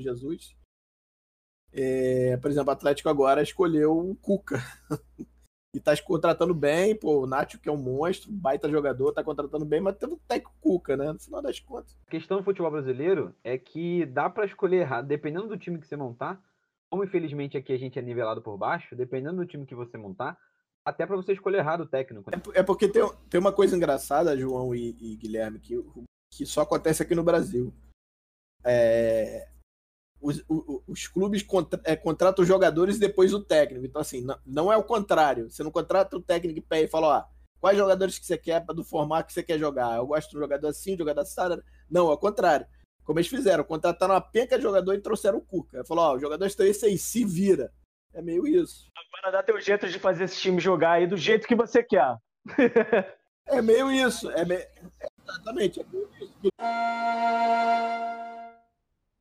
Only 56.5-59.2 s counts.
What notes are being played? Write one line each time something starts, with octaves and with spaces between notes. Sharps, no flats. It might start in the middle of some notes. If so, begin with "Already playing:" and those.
A#3 F5